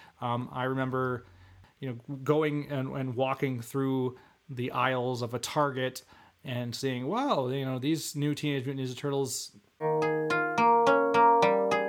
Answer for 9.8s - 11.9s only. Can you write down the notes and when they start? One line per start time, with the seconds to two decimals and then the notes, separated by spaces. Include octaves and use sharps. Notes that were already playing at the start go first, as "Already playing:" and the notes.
Already playing: D#3 A#3
10.02 G#4
10.30 F4
10.58 A#3
10.87 C#4
11.14 A#3
11.42 G3
11.71 G#4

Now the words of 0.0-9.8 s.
um, i remember you know going and, and walking through the aisles of a target and seeing, wow, you know, these new Teenage Mutant Ninja Turtles